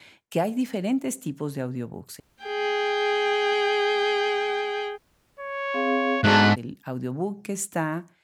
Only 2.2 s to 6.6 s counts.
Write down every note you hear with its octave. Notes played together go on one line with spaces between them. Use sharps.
G#4 G5
C#5
C4 G#4 F5
G#2 A3 B3 D4 F#4 G#4 F#6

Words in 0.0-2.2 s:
que hay diferentes tipos de audiobooks.